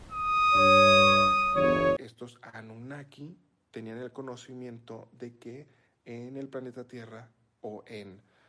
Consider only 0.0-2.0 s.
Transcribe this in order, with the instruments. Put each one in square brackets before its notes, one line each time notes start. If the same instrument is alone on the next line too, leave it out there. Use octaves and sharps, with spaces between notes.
[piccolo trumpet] D#6
[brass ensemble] G2 C#5
G1 E2 C#5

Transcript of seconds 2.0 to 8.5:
estos Anunnaki tenían el conocimiento de que en el planeta Tierra o en,